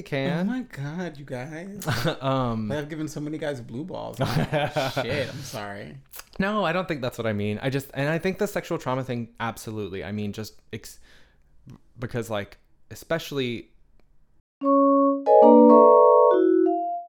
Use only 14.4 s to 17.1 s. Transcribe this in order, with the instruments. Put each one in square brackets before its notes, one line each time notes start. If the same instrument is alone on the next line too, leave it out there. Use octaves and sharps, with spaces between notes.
[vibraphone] C#4 C#5 C#6
A4 B4 C#5 D#5 G#5
A#3 D4 B4 D5 A#5
A4 B4 D5 E5 A#5 C#6
E4 F#4
F5